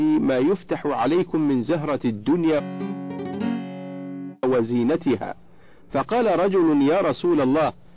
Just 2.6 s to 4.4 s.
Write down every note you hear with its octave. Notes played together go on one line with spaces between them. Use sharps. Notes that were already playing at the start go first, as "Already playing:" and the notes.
Already playing: C#3 F#3 C#4
G3 G4
A#4
G4
F#4
G3 G4
C#3 F#3 A#3 C#4 A#4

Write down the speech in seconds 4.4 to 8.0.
وزينتها. فقال رجل يا رسول الله